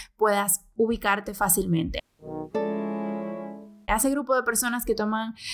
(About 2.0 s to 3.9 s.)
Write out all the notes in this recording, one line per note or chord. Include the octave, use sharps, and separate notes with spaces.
B1 D#3
F3 G#3 C#4 E4 A4 D5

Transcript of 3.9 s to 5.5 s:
A ese grupo de personas que toman